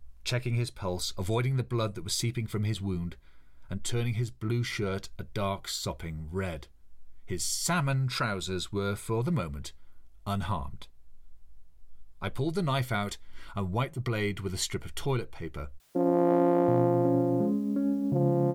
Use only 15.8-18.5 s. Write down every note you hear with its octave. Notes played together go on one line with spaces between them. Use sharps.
F3 C#4
C#4
B2
C#4
G#3
C#4
C#3 F3